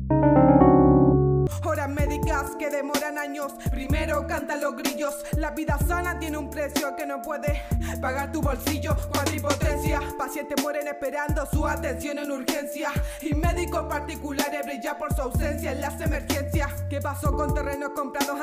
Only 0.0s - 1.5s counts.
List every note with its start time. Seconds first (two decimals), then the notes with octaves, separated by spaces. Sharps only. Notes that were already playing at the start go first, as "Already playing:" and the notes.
Already playing: C2
0.10 C#3 D#4
0.23 D4
0.36 F3 C4
0.48 C#4
0.60 C#2 F#4
0.86 C#2
1.11 C#3